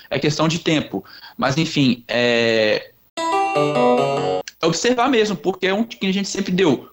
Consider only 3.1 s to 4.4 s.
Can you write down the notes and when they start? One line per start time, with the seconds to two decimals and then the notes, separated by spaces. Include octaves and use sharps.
3.17 E4
3.32 G4
3.55 D3
3.75 B2
3.98 C#3
4.17 F#2